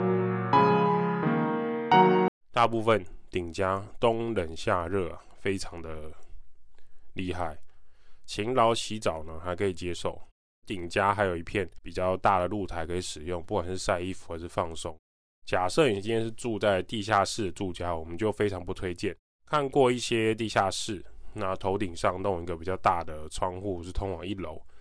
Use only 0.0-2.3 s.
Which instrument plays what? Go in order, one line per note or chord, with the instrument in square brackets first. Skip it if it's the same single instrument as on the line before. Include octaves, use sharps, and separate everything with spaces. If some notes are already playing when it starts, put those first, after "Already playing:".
Already playing: [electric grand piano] A#2 F#3 A#3
C#3 F3 G#3 G#5 B5
D#3 A#3
D#3 F#3 A#3 F#5 A#5